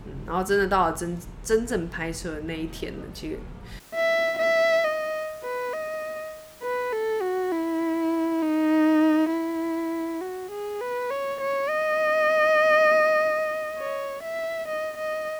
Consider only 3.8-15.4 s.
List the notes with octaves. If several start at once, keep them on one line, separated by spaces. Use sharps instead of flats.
E5
E5
D#5
B4
D#5
B4
A4
F#4
E4
D#4
E4
F#4
G#4
B4
C#5
C#5
D#5
C#5
E5
D#5
D#5